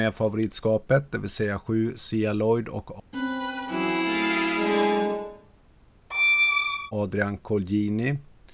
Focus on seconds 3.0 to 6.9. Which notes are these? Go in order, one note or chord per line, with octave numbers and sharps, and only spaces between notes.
C4 C#4 B4
E3 F#3 C#4 E4 F#4 G#4
A3 G4 F5 G6 A6
D3 G3 G#3
D6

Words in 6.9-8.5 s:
Adrian Colgini.